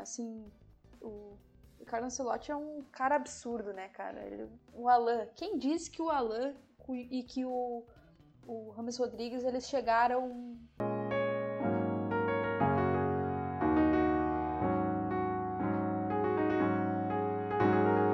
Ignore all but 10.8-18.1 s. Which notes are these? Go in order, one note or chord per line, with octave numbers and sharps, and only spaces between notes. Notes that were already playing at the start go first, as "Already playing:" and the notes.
Already playing: A#2 G#3 C#4 D#5
C#5
G#2 F#3 A#3 C#4
A#4
C#5
A#4
F#2 C#3 A#3 C#4 G#4
F#4
G#4
D#2 D#3 A#3 F#4
D#4
F#4
G#2 F#3 C#4
F#4
G#2 F#3 C#4
G#4
F#4
D#4
F#4
G#2 F#3 C#4
G#4
G#4
G#2 F#3 C#4 F#4
G#4
A#4
G#4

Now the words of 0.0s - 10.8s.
Assim, o Carlos Ancelotti é um cara absurdo, né, cara? Ele, o Alan, quem disse que o Alan e que o, o James Rodrigues eles chegaram